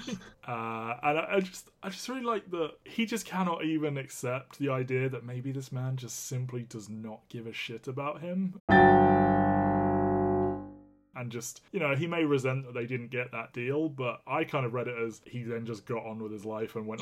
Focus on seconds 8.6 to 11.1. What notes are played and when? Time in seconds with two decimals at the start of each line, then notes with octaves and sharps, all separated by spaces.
8.69 G1 F#3 G5 A6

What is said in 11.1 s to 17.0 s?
and just, you know, he may resent that they didn't get that deal, but I kind of read it as he then just got on with his life and went